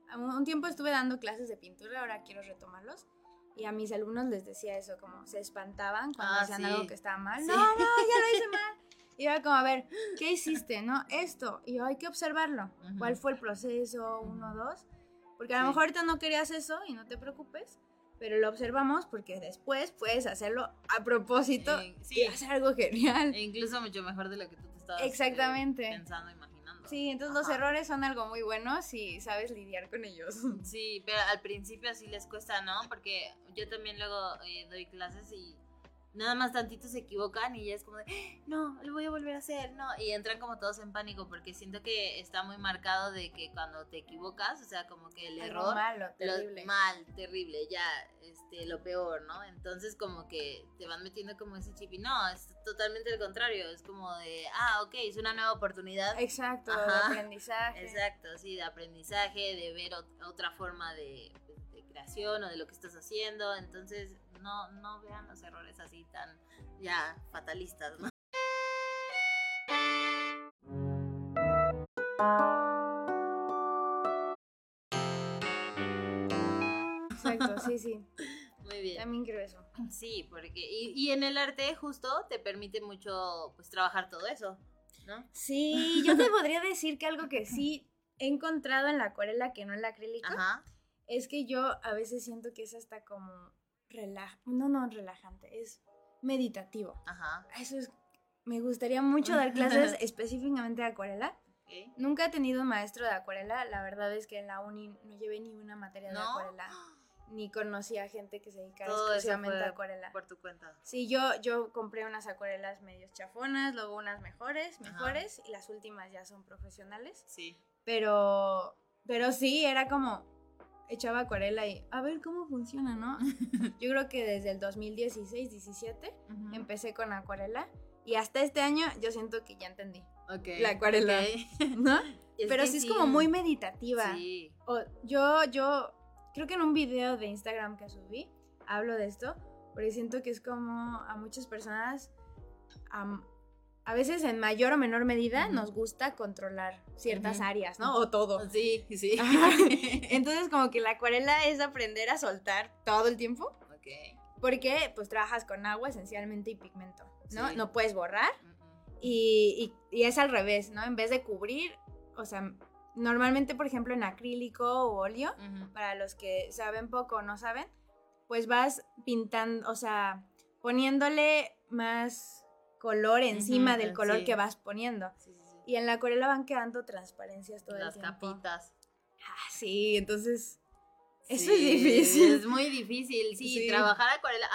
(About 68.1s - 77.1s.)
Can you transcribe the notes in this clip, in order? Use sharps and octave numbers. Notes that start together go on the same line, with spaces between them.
C5
F#5
D4 A4
F#2 C#3
D2 D#3 B3 E5
B4
G#3
D4
F#4
D6
E5
F2 C3
G#2 F#4 C#5
G2 D4 F#4
F2 A2 E4
G#5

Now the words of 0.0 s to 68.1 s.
un tiempo estuve dando clases de pintura, ahora quiero retomarlos. Y a mis alumnos les decía eso, como se espantaban cuando ah, hacían algo que estaba mal. No, no, ya lo hice mal. Y iba como, a ver, ¿qué hiciste? ¿No? Esto. Y yo, hay que observarlo. ¿Cuál fue el proceso? Uno, dos. Porque a lo mejor ahorita no querías eso y no te preocupes, pero lo observamos porque después puedes hacerlo a propósito y hacer algo genial. E incluso mucho mejor de lo que tú te estabas Exactamente. pensando, imaginando. Sí, entonces los errores son algo muy bueno si sabes lidiar con ellos. Sí, pero al principio sí les cuesta, ¿no? Porque yo también luego eh, doy clases y nada más tantito se equivocan y ya es como de, no, lo voy a volver a hacer, no, y entran como todos en pánico porque siento que está muy marcado de que cuando te equivocas, o sea, como que el error... Malo, terrible. mal, terrible, ya, este, lo peor, ¿no? Entonces como que te van metiendo como ese chip y no, es totalmente lo contrario, es como de, ah, ok, es una nueva oportunidad. Exacto, de aprendizaje. Exacto, sí, de aprendizaje, de ver otra forma de, de creación o de lo que estás haciendo, entonces no, no vean los errores así tan ya fatalistas, ¿no?